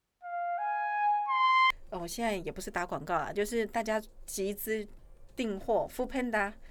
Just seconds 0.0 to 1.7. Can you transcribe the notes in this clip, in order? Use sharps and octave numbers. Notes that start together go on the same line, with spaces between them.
F5
G#5
C6